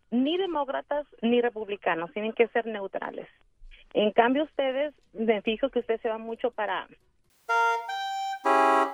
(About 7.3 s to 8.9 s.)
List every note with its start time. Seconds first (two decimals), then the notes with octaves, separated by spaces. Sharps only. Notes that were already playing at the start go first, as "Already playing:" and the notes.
7.49 A#4 F5
7.89 G5
8.45 C#4 E4 G4 G#4